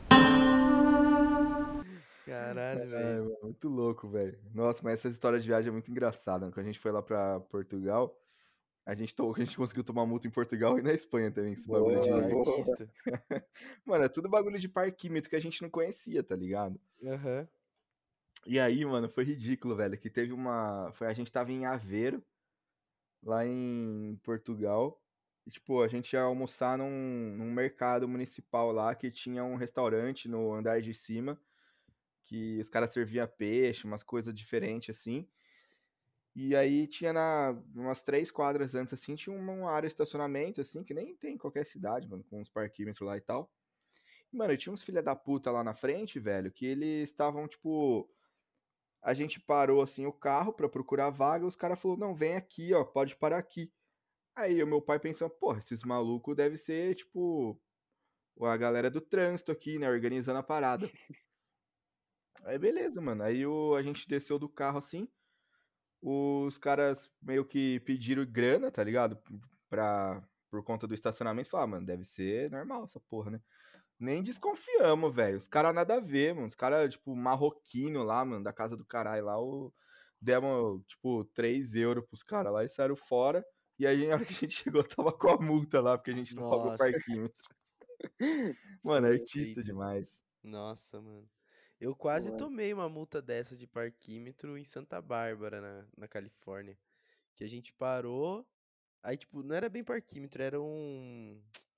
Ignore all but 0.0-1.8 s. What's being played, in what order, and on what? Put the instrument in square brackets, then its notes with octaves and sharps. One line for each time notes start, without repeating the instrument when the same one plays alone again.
[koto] C4 [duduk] D4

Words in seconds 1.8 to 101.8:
Caralho, Ai, velho. muito louco, velho. Nossa, mas essa história de viagem é muito engraçada. né? Quando a gente foi lá pra Portugal, a gente, to- a gente conseguiu tomar multa em Portugal e na Espanha também, esse bagulho de. Boa. Artista. Mano, é tudo bagulho de parquímetro que a gente não conhecia, tá ligado? Aham. E aí, mano, foi ridículo, velho, que teve uma. Foi, a gente tava em Aveiro, lá em Portugal. E, tipo, a gente ia almoçar num, num mercado municipal lá que tinha um restaurante no andar de cima. Que os caras serviam peixe, umas coisas diferentes assim. E aí tinha na, umas três quadras antes, assim, tinha uma, área de estacionamento, assim, que nem tem em qualquer cidade, mano, com uns parquímetros lá e tal. E, mano, tinha uns filha da puta lá na frente, velho, que eles estavam, tipo. A gente parou, assim, o carro pra procurar vaga, os caras falaram, não, vem aqui, ó, pode parar aqui. Aí o meu pai pensou, porra, esses malucos devem ser, tipo, a galera do trânsito aqui, né, organizando a parada. Aí beleza, mano. Aí o, a gente desceu do carro assim. Os caras meio que pediram grana, tá ligado? Pra, por conta do estacionamento. Falaram, mano, deve ser normal essa porra, né? Nem desconfiamos, velho. Os caras nada a ver, mano. Os caras, tipo, marroquino lá, mano, da casa do caralho lá. O... Demos, tipo, 3 euros pros caras lá e saíram fora. E aí, na hora que a gente chegou, tava com a multa lá, porque a gente não pagou Nossa. parquinho. Mano, artista Perfeito. demais. Nossa, mano. Eu quase Boa. tomei uma multa dessa de parquímetro em Santa Bárbara, na, na Califórnia. Que a gente parou. Aí, tipo, não era bem parquímetro, era um.